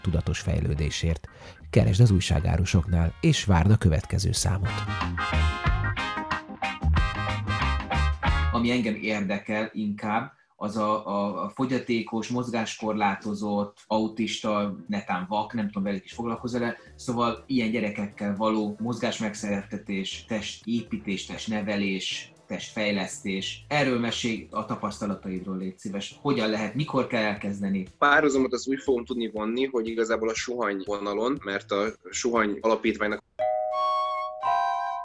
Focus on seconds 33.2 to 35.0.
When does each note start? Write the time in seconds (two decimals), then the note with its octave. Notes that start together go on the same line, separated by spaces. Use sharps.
33.39 D#5 F#5
33.74 C#6
34.43 F5 G5 B5 C6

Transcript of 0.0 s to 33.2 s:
tudatos fejlődésért. Keresd az újságárusoknál, és várd a következő számot. Ami engem érdekel inkább, az a, a, a fogyatékos, mozgáskorlátozott, autista, netán vak, nem tudom, velük is foglalkozol -e. Szóval ilyen gyerekekkel való mozgásmegszerettetés, testépítés, testnevelés, testfejlesztés. Erről mesélj a tapasztalataidról, légy szíves. Hogyan lehet, mikor kell elkezdeni? Párhuzamot az úgy fogom tudni vonni, hogy igazából a suhany vonalon, mert a suhany alapítványnak